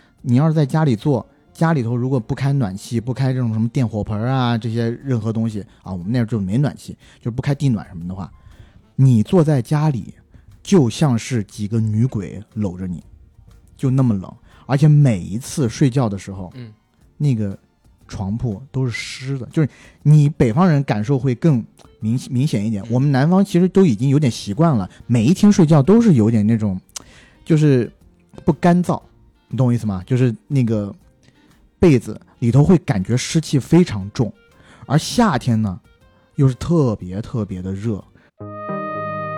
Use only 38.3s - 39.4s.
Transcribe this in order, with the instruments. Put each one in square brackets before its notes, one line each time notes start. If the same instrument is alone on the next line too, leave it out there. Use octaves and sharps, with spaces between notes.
[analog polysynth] G#2 [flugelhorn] D#5
[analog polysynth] D#3 G3
G#2